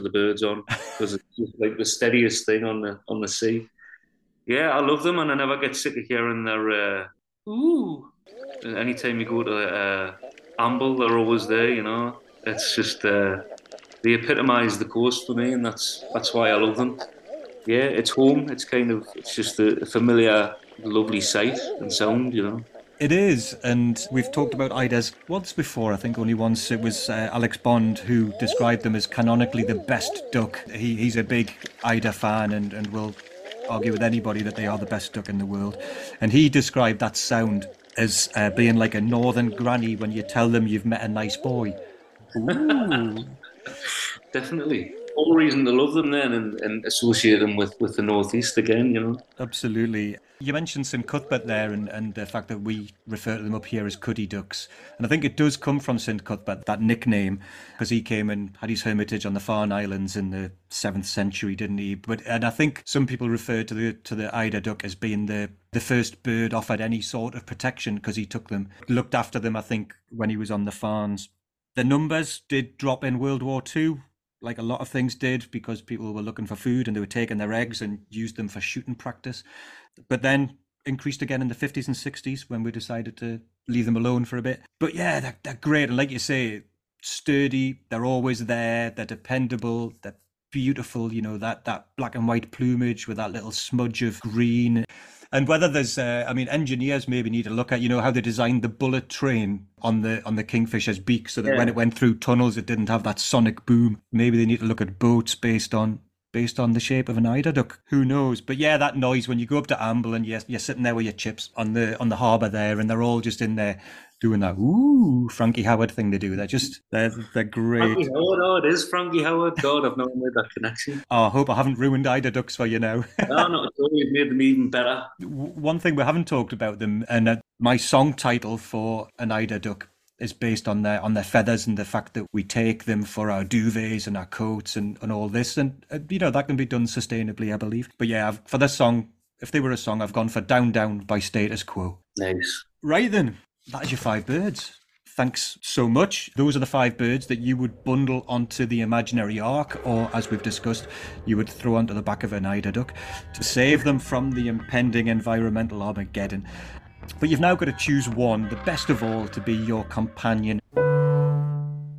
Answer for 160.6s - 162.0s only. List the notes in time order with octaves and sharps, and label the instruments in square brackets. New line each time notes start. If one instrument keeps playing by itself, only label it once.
[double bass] D3 [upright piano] B4